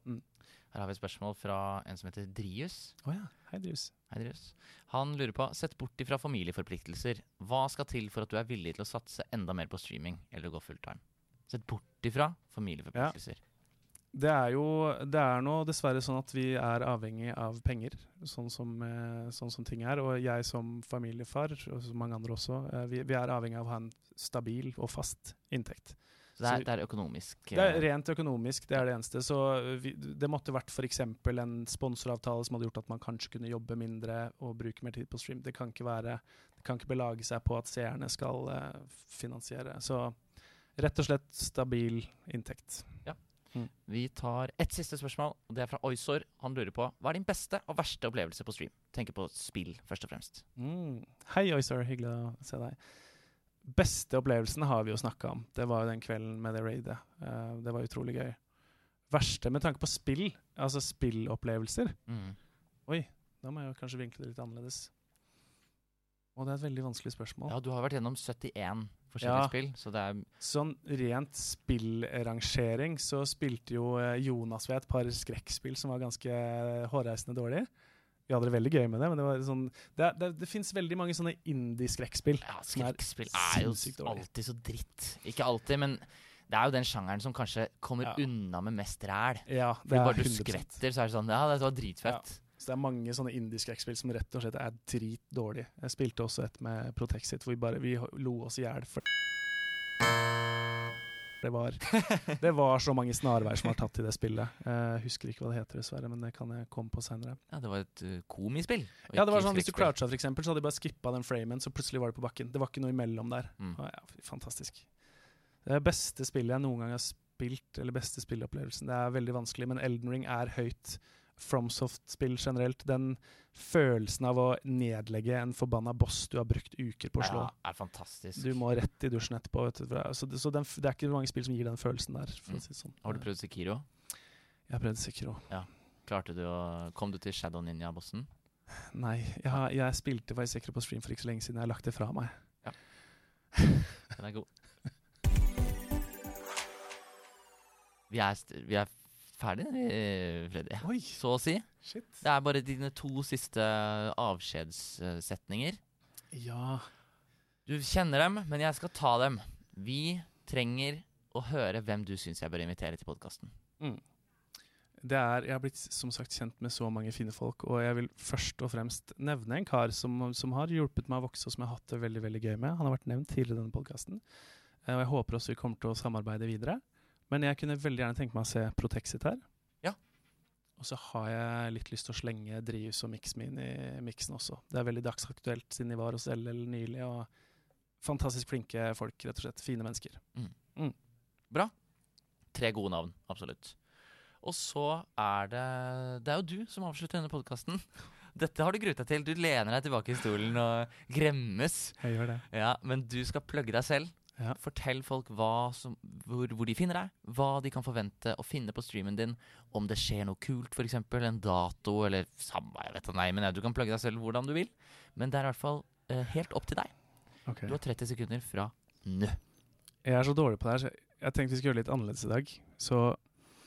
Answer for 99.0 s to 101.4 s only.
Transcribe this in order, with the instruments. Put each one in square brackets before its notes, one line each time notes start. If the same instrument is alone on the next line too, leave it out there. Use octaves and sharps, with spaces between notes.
[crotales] G#6 C#7 F#7
[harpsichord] A#2 E4 [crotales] C#7 G7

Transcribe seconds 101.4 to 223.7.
det var, det var så mange snarveier som var tatt i det spillet. Jeg husker ikke hva det heter, dessverre, men det kan jeg komme på senere. Ja, det var et uh, komispill. Ja, det var sånn, Hvis du croucha, eksempel, så hadde de bare skippa den framen, så plutselig var det på bakken. Det var ikke noe imellom der. Mm. Ja, fantastisk. Det beste spillet jeg noen gang har spilt, eller beste spillopplevelsen. Det er veldig vanskelig, men Elden Ring er høyt. FromSoft-spill generelt. Den følelsen av å nedlegge en forbanna boss du har brukt uker på å slå. Ja, er fantastisk. Du må rett i dusjen etterpå. Vet du. Så, det, så den, det er ikke mange spill som gir den følelsen der. Mm. si sånn. Har du prøvd Sekiro? Jeg har prøvd Sekiro. Klarte du å Kom du til Shadow Ninja-bossen? Nei, jeg, har, jeg spilte var jeg sikker på stream for ikke så lenge siden. Jeg har lagt det fra meg. Den er god. Vi er, st- vi er ferdige, eh, Freddy. Oi, Så å si. shit. Det er bare dine to siste avskjedssetninger. Ja. Du kjenner dem, men jeg skal ta dem. Vi trenger å høre hvem du syns jeg bør invitere til podkasten. Mm. Det er, jeg har blitt som sagt kjent med så mange fine folk, og jeg vil først og fremst nevne en kar som, som har hjulpet meg å vokse, og som jeg har hatt det veldig veldig gøy med. Han har vært nevnt tidligere i denne podkasten. Og jeg håper også vi kommer til å samarbeide videre. Men jeg kunne veldig gjerne tenke meg å se Protexit her. Ja. Og så har jeg litt lyst til å slenge Drius og Mix inn i miksen også. Det er veldig dagsaktuelt siden de var hos LL nylig, og fantastisk flinke folk, rett og slett. Fine mennesker. Bra. Tre gode navn, absolutt. Og så er det Det er jo du som avslutter denne podkasten. Dette har du gruet deg til. Du lener deg tilbake i stolen og gremmes. Jeg gjør det. Ja, Men du skal plugge deg selv. Ja. Fortell folk hva som, hvor, hvor de finner deg, hva de kan forvente å finne på streamen din. Om det skjer noe kult, f.eks. en dato eller samme, jeg vet nei, men Du kan plugge deg selv hvordan du vil, men det er i hvert fall eh, helt opp til deg. Okay. Du har 30 sekunder fra nå. Jeg er så dårlig på det her, så jeg tenkte vi skulle gjøre det litt annerledes i dag. Så